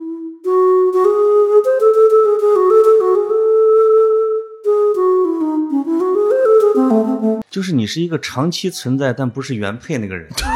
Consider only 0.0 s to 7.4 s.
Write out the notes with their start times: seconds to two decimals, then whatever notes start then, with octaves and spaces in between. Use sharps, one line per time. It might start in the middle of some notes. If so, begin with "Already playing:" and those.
Already playing: E4
0.45 F#4
0.93 F#4
1.05 G#4
1.65 C5
1.80 A4
1.95 A4
2.11 A4
2.25 G#4
2.40 G#4
2.56 F#4
2.70 A4
2.85 A4
3.01 F#4
3.15 G#4
3.30 A4
4.65 G#4
4.96 F#4
5.25 E4
5.41 D#4
5.71 C#4
5.85 E4
6.00 F#4
6.15 G#4
6.31 C5
6.45 A4
6.61 G#4
6.76 C4
6.91 A3
7.06 C4
7.21 A3